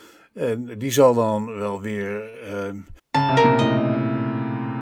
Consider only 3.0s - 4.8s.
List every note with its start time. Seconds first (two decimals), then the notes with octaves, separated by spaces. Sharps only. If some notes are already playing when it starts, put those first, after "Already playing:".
3.14 C#3 A5
3.29 C3
3.37 A#4
3.44 A#2
3.59 A2 D#5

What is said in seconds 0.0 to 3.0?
En die zal dan wel weer uh,